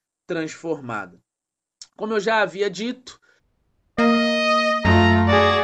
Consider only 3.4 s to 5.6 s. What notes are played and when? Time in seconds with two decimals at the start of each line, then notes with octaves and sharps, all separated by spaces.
3.98 A#3 D#5
4.85 F#2 A3 F4 A#5
5.28 F#4 G#4 D5